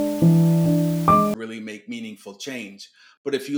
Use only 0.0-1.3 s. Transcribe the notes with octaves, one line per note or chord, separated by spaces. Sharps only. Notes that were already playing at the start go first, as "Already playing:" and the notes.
Already playing: G#3 D4
E3
D4
G#3 D6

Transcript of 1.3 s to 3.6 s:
really make meaningful change. But if you